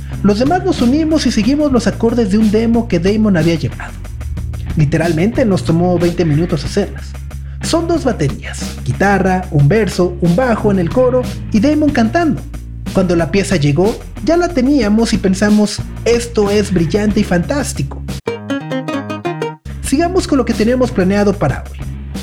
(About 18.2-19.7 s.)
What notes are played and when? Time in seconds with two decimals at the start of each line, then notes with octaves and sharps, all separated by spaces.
18.27 G#2 A#4
18.50 C#4
18.60 D#3
18.72 C4
18.88 D#4
18.93 G#2 C#4
19.10 D#4
19.25 D#3 F4
19.42 A#4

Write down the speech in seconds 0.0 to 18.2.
los demás nos unimos y seguimos los acordes de un demo que Damon había llevado. Literalmente nos tomó 20 minutos hacerlas. Son dos baterías, guitarra, un verso, un bajo en el coro y Damon cantando. Cuando la pieza llegó, ya la teníamos y pensamos, esto es brillante y fantástico.